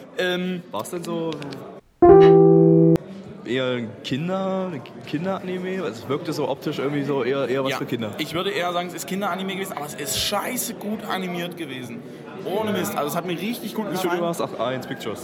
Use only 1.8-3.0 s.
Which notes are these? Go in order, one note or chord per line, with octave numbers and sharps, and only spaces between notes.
F4
E3 G4